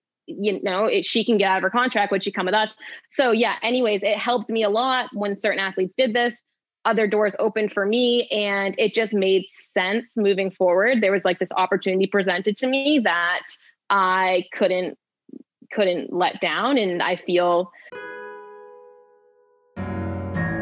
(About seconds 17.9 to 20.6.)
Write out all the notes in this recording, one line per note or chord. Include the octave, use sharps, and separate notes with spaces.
G#4 B4
C2 F#2 A#3
E1 A1 C#4 C#5 A#6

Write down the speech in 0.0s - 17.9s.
you know, it, she can get out of her contract. Would she come with us? So yeah. Anyways, it helped me a lot when certain athletes did this other doors opened for me and it just made sense moving forward there was like this opportunity presented to me that i couldn't couldn't let down and i feel